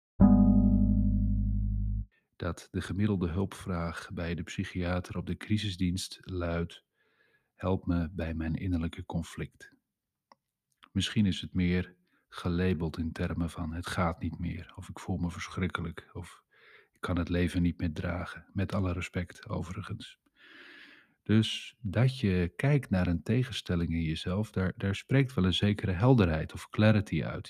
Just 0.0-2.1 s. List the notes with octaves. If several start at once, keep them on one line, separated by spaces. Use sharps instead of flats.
G#1 G3 G#3 B3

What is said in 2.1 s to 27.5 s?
dat de gemiddelde hulpvraag bij de psychiater op de crisisdienst luidt: help me bij mijn innerlijke conflict. Misschien is het meer gelabeld in termen van het gaat niet meer, of ik voel me verschrikkelijk, of ik kan het leven niet meer dragen, met alle respect overigens. Dus dat je kijkt naar een tegenstelling in jezelf, daar, daar spreekt wel een zekere helderheid of clarity uit.